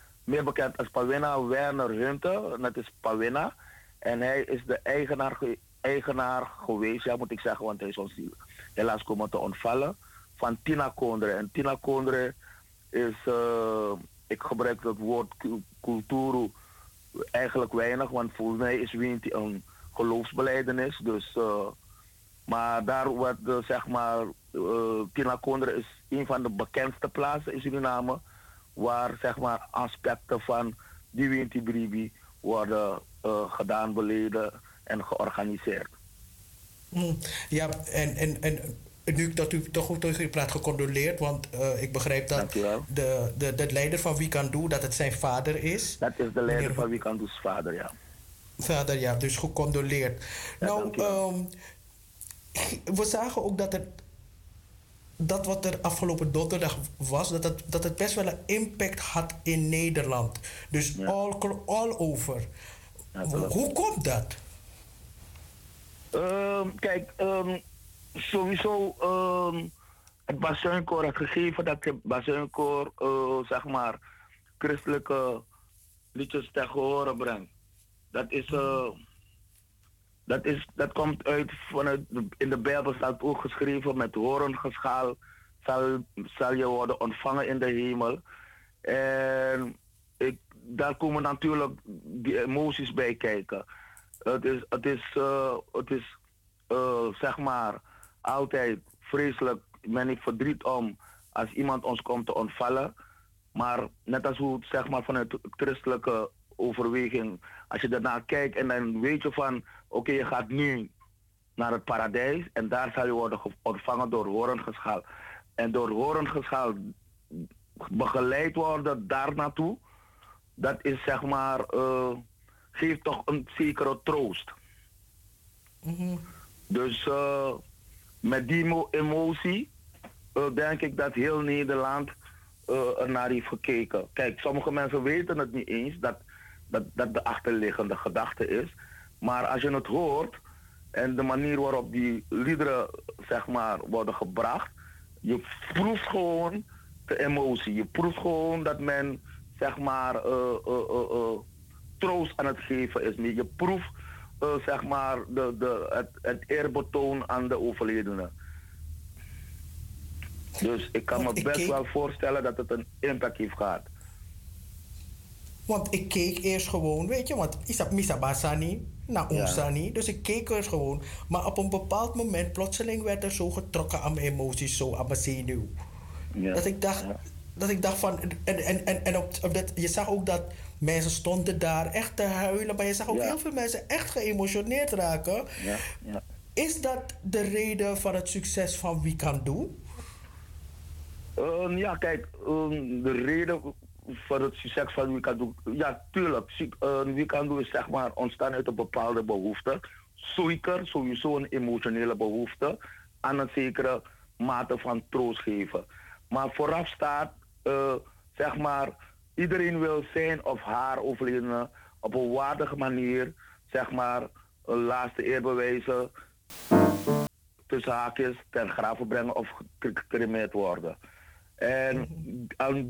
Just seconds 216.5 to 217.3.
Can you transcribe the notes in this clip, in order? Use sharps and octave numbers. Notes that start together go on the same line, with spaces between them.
G2 F3 A3 D#4
D3 A3 D4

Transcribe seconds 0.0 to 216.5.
Meer bekend als Pawena Werner Hunter. Dat is Pawena. En hij is de eigenaar, ge- eigenaar geweest, ja moet ik zeggen, want hij is ons helaas komen te ontvallen. Van Tina Kondre. En Tina Kondre is, eh, ik gebruik het woord cu- culturu eigenlijk weinig, want volgens mij is Winti een geloofsbeleidenis. Dus, eh, maar daar wordt eh, zeg maar, Tina Kondre is een van de bekendste plaatsen in Suriname, waar zeg maar aspecten van die Winti Bribi worden gedaan, beleden en georganiseerd. Hmm, Ja, en, en, en nu dat u toch goed tegen u praat, gecondoleerd. Want eh, ik begrijp dat de, de, de leider van Wie Kan Doe, dat het zijn vader is. Dat is de leider van Wie Kan Doe's vader, ja. Vader, ja, dus gecondoleerd. nou, ehm, we zagen ook dat er dat wat er afgelopen donderdag was, dat het, dat het best wel een impact had in Nederland. Dus all, all over. Hoe komt dat? Ehm, kijk, ehm, sowieso ehm, het Bazuinkoor had gegeven dat het Bazuinkoor, eh, zeg maar, christelijke liedjes tegen horen brengt. Dat is, eh, dat is, dat komt uit vanuit, in de Bijbel staat ook geschreven met horengeschaal zal, zal je worden ontvangen in de hemel. En ik, daar komen natuurlijk die emoties bij kijken. Het is, het is, eh, het is eh, zeg maar altijd vreselijk, men heeft verdriet om als iemand ons komt te ontvallen. Maar net als hoe zeg maar vanuit christelijke overweging, als je daarnaar kijkt en dan weet je van, oké, je gaat nu naar het paradijs en daar zal je worden ge- ontvangen door horengeschaal. En door horengeschaal begeleid worden daar naartoe, dat is zeg maar, eh, geeft toch een zekere troost. Dus eh, met die mo- emotie eh, denk ik dat heel Nederland eh, er naar heeft gekeken. Kijk, sommige mensen weten het niet eens dat, dat, dat de achterliggende gedachte is. Maar als je het hoort en de manier waarop die liederen zeg maar, worden gebracht, je proeft gewoon de emotie. Je proeft gewoon dat men zeg maar eh, troost aan het geven is. Je proeft eh, zeg maar de, de, het, het eerbetoon aan de overledene. Dus ik kan me Want best keek- wel voorstellen dat het een impact heeft gehad. Want ik keek eerst gewoon, weet je, want Isap Misa Basani, naar Ja. Dus ik keek eerst gewoon. Maar op een bepaald moment, plotseling werd er zo getrokken aan mijn emoties, zo aan mijn zenuw. Dat ik dacht, dat ik dacht van. En, en, en, en op, op dat, je zag ook dat mensen stonden daar echt te huilen. Maar je zag ook Ja. heel veel mensen echt geëmotioneerd raken. Ja, ja. Is dat de reden van het succes van Wie Kan Doen? Ehm, ja, kijk, ehm, de reden voor het succes van Wikando, ja, tuurlijk. Uh, Wikando is zeg maar ontstaan uit een bepaalde behoefte. Zeker, sowieso een emotionele behoefte aan een zekere mate van troost geven. Maar vooraf staat, eh, zeg maar, iedereen wil zijn of haar overledene op een waardige manier, zeg maar, een laatste eer bewijzen,